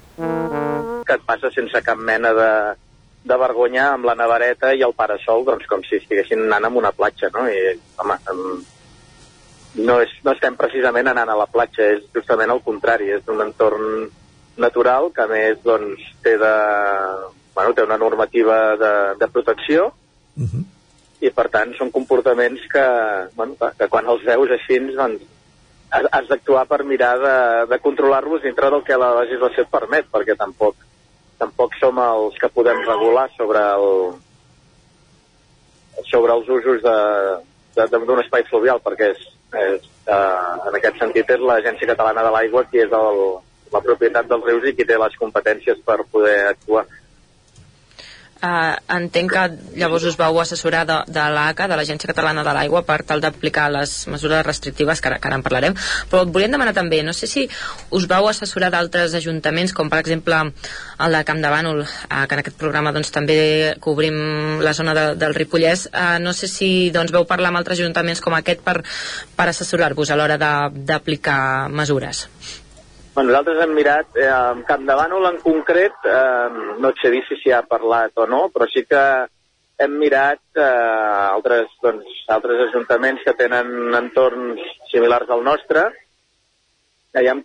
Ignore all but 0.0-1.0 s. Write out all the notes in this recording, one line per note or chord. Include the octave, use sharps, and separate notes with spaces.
E3 A#3
D3